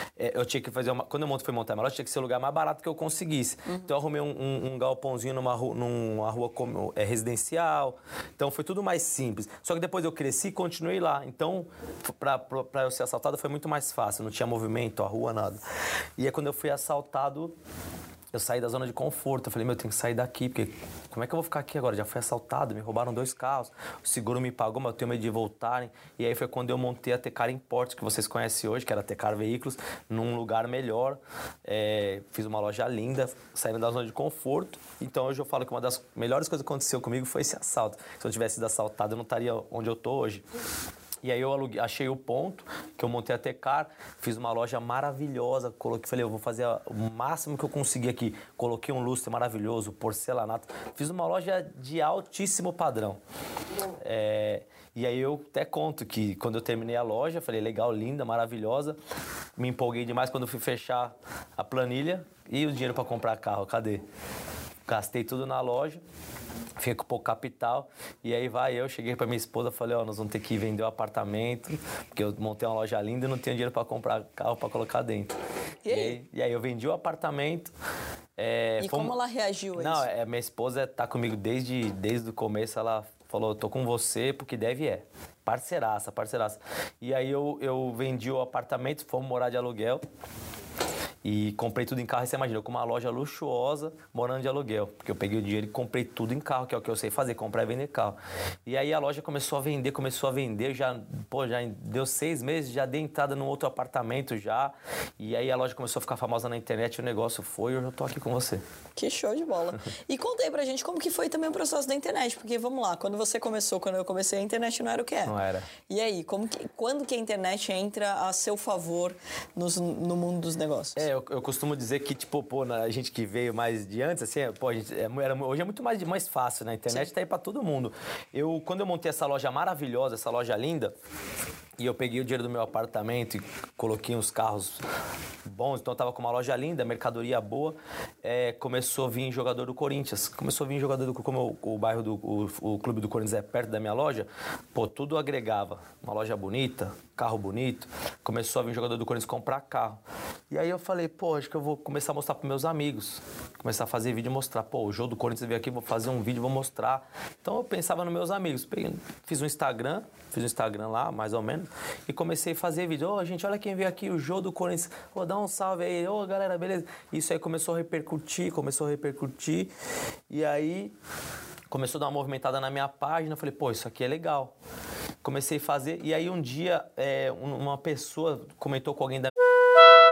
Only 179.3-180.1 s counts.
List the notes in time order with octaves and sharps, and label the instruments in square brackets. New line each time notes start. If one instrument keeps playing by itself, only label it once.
[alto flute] B4
[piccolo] E5